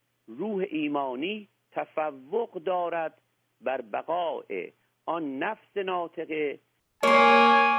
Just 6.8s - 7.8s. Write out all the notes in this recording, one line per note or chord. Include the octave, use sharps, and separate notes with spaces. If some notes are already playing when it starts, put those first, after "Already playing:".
A#3 C#5 G#5 C6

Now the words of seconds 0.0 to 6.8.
روح ایمانی تفوق دارد بر بقاء آن نفس ناطقه